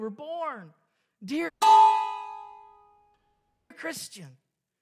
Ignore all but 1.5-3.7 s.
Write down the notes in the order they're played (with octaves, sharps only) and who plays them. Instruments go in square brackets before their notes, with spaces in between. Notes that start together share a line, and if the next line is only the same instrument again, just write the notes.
[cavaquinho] G#4 A5 B5 D#6